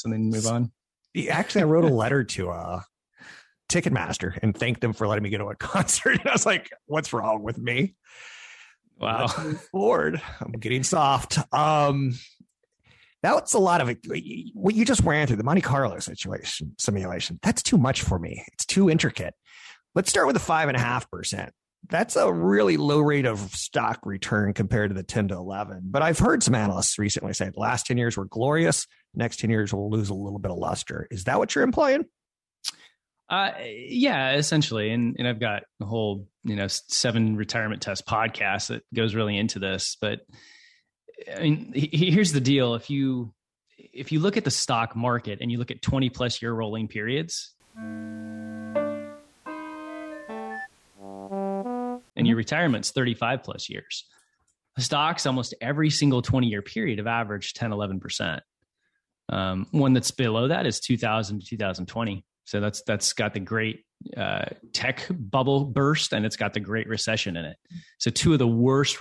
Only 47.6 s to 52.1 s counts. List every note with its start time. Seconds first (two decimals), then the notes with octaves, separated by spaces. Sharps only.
47.76 G#2 A3
48.75 D4
49.46 D#4 C5 B5
49.86 E5
50.10 D5
50.29 A3 G5
50.49 A6
50.98 G2
51.30 G3
51.64 B3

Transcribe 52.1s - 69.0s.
and mm-hmm. your retirement's 35 plus years, the stocks almost every single 20 year period have averaged 10, 11 percent. Um, one that's below that is 2000 to 2020. So that's that's got the great uh, tech bubble burst and it's got the great recession in it. So two of the worst